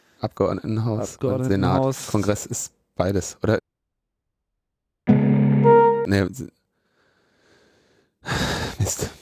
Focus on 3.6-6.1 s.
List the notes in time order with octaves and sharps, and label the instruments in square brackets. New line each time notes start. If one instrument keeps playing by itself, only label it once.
[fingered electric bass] C#3 G#3 B3
[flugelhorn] A#4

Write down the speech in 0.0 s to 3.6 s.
Abgeordnetenhaus, Abgeordnetenhaus. Senat, Kongress ist beides, oder?